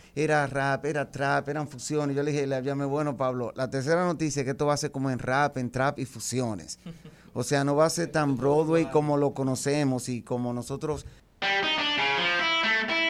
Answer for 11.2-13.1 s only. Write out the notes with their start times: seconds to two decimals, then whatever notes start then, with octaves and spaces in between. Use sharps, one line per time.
11.43 G3
11.63 D#4
11.78 D4
11.98 C#3
12.18 F3
12.39 E4
12.63 A3
12.89 E4